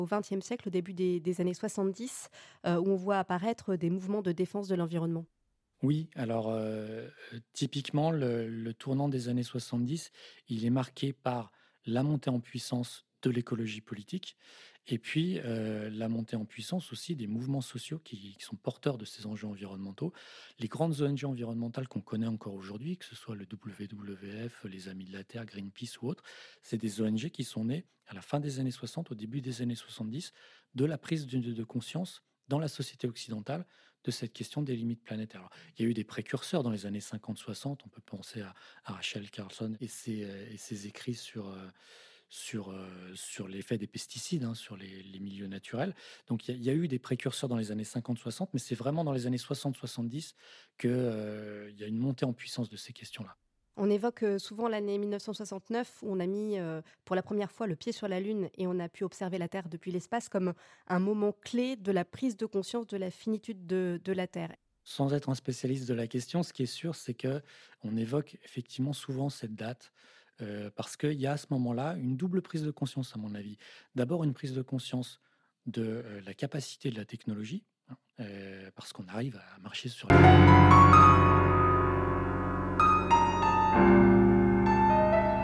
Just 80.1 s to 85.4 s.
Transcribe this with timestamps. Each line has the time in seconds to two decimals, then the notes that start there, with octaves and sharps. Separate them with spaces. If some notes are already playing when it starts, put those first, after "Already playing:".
Already playing: F#1 F#2 D3 F3 F5
80.24 F#5
80.47 B5
80.71 C#6
80.93 D#6
82.80 D#6
83.11 A#5
83.42 A5
83.73 C2 A#2 G3
84.66 A5
84.90 D#5
85.13 E5